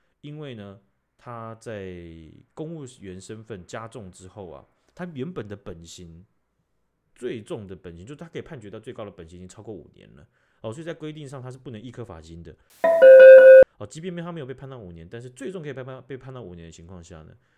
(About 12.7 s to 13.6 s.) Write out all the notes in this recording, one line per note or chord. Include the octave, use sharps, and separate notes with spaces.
E5
C5
C5
C5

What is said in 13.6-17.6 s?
哦，即便他没有被判到五年，但是最重可以被判被判到五年的情况下呢，